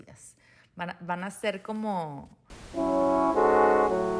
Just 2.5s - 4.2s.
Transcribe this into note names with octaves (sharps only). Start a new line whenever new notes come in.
F#3 C#4 E4
G#2 G#3 C#4 F#4 A4
A2 F#3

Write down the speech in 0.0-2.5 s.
días. Van a, ser como